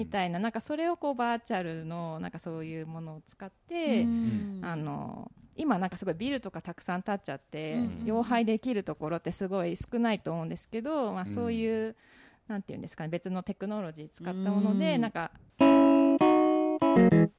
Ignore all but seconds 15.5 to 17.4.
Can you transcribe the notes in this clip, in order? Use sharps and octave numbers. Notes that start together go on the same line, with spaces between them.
C#4 E4
D#4 F#4
C#4 E4
F#3 A#3
E3 G#3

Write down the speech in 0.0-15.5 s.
みたいな、なんかそれをこうバーチャルの、なんかそういうものを使って、あの、今なんかすごいビルとかたくさん建っちゃって、妖拝できるところってすごい少ないと思うんですけど、まあそういう、なんていうんですかね、別のテクノロジー使ったもので、なんか